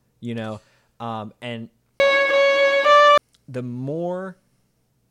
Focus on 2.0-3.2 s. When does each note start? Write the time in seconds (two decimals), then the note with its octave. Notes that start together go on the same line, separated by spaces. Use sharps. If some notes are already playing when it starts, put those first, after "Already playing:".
Already playing: C#5
2.32 C#5
2.87 D5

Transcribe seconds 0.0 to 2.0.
You know, um, and